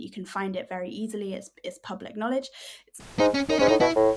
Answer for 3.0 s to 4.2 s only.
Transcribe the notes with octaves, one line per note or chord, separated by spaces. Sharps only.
G#2 D#4
C#4
F#2 D#4
G#2 C#4
A2 D#4
B2 E4
A2